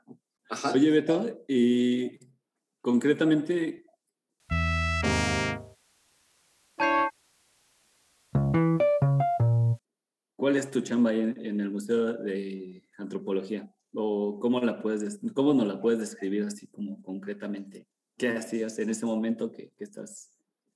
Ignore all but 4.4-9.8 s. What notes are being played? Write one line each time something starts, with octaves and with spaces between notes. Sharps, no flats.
E2 E5
D#2 G#2 C3 A#3
D4 E4 C#5 A5 G6 C7
C#2
E3
D5
C#3
F5
A#2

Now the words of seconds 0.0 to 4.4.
¿no? Oye, Beto, y concretamente,